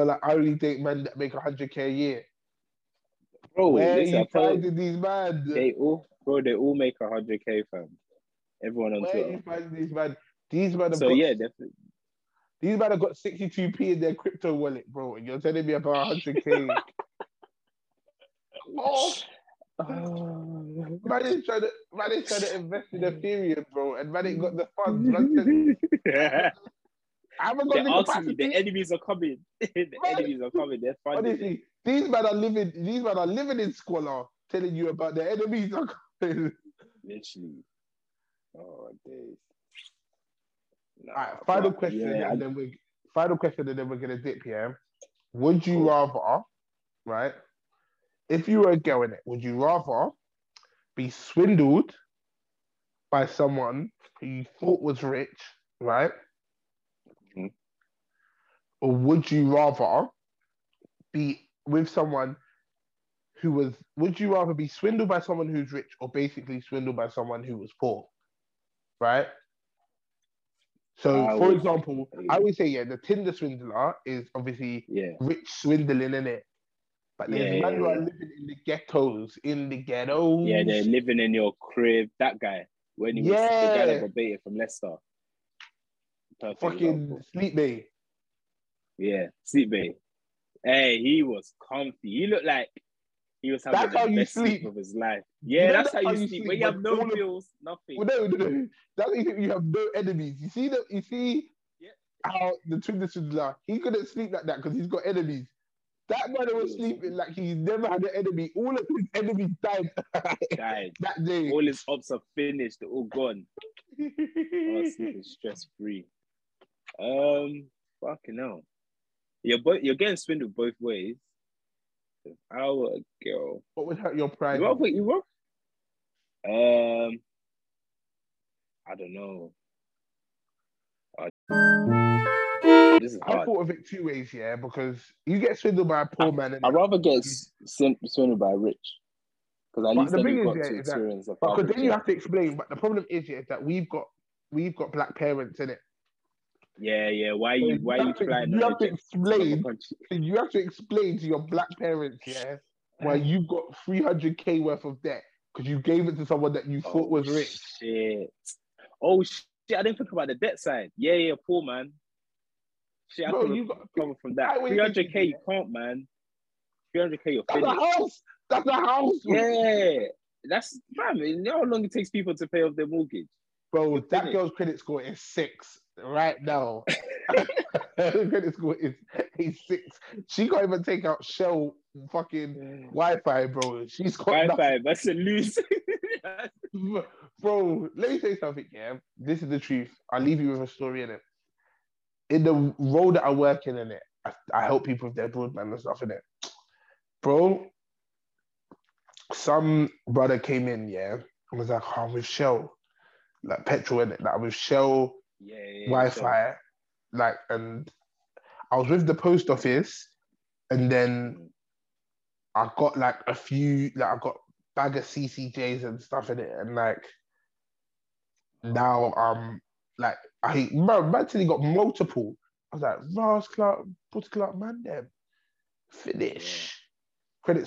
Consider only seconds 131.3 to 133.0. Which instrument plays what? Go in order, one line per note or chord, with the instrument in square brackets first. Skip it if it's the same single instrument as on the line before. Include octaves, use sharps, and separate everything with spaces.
[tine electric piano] E3 G#3 D4 [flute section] G6
[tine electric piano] A#2 A#3 [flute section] A4
[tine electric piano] C5 G#6
[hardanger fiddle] E4 [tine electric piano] G4 [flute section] A#4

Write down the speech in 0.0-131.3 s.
like, I only date men that make hundred k a year. Bro, Where listen, are you finding these man? they all bro, they all make hundred K fam. Everyone on Where Twitter. you find these man? These man have So got, yeah, definitely. these man have got 62p in their crypto wallet, bro. And you're telling me about 100k. oh, man is trying to man is trying to invest in Ethereum, bro, and man ain't got the funds. Man They're I haven't got the me, the enemies are coming. the Man. enemies are coming. They're funding. Honestly, these men are living. These men are living in squalor, telling you about the enemies are coming. Literally. Oh days. Nah, All right, final but question, Yeah, and then we final question, and then we're gonna dip here. Would you rather, right? If you were a girl in it, would you rather be swindled by someone who you thought was rich, right? Mhm. Or would you rather be with someone who was? Would you rather be swindled by someone who's rich, or basically swindled by someone who was poor, right? So, I for example, I would say, yeah, the Tinder swindler is obviously yeah. rich swindling in it. But there's Yeah, men yeah, who are yeah. living in the ghettos, in the ghettos. Yeah, they're living in your crib. That guy, when he was the guy that got baited from Leicester. Perfect fucking example. sleep bay. Yeah, sleep bay. Hey, he was comfy. He looked like he was having That's the how you best sleep sleep. of his life. Yeah, that's that's how you sleep. sleep When you have no bills, nothing. Well, no, no, no. That's you have no enemies. You see that? You see Yeah. how the Tinder swindler he couldn't sleep like that because he's got enemies. That man was sleeping like he's never had an enemy. All of his enemies died Died. that day. All his ops are finished. They're all gone. Oh, sleeping stress free. Um, fucking hell. You're both. You're getting swindled both ways. If I were a girl, what would hurt your pride? you are. You were. Um, I don't know. Oh,